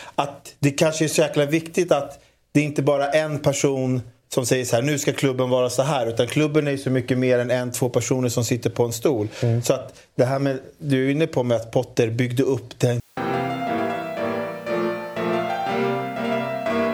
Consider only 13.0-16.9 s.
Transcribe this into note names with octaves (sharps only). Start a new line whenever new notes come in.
F2 C3 E3 A#3 G5
F5
F5
A2 E3 G3 A#3 E5
F5
E5
A2 E3 G3 A#3 D5
A#2 F3 A3 D5
A#2 F3 A3 E5
F5
G5
C3 G3 A#3 F5
C3 G3 A#3 E5
F5
E5
G2 E3 A#3 E5